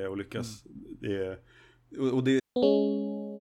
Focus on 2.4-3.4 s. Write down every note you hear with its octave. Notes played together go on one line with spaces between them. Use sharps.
B3
G#3 C#4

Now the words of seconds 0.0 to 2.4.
och lyckas. Eh, och det,